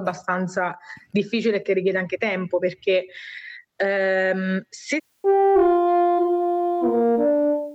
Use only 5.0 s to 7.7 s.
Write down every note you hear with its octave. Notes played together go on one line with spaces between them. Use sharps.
G4
F4
F4
A#3
D4